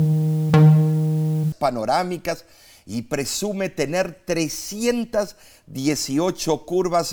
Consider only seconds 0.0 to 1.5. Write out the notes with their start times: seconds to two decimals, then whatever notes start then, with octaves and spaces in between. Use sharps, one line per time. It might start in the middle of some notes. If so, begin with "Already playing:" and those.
Already playing: D#3
0.54 D#3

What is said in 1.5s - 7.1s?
panorámicas y presume tener 318 curvas